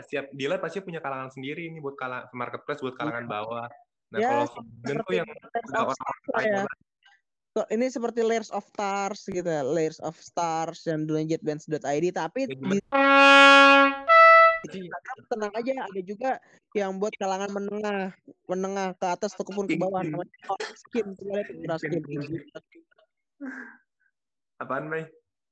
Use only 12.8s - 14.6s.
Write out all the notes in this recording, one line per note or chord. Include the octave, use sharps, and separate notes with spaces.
C#4
E5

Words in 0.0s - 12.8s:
Siap dealer pasti punya kalangan sendiri ini buat kalangan marketplace buat kalangan bawah. Nah, Ya, kalau Volkswagen tuh yang Layers udah of orang Stars kaya ya. Ini seperti layers of stars gitu ya. Layers of stars yang dulu jetbands.id tapi Ya, di?